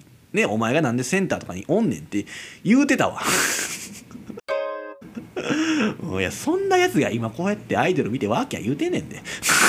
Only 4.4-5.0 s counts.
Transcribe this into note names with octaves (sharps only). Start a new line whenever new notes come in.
D#4 G#4 C5 C#5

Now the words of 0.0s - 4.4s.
ね、お前がなんでセンターとかにおんねんって言うてたわ。